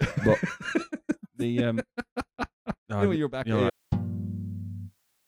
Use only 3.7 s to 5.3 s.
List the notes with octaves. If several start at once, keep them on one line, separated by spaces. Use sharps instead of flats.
G2 A#2 F3 G3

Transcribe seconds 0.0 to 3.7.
But the um, no, anyway, you're back to you're right.